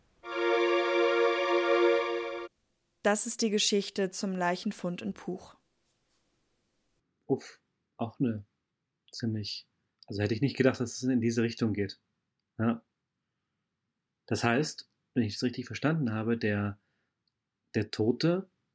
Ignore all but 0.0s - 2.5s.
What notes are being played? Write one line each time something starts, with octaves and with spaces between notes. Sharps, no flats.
F4 A#4 C#5 D6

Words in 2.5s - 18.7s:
Das ist die Geschichte zum Leichenfund in Puch. Uff, auch eine ziemlich. Also hätte ich nicht gedacht, dass es in diese Richtung geht. Ja. Das heißt, wenn ich es richtig verstanden habe, der, der Tote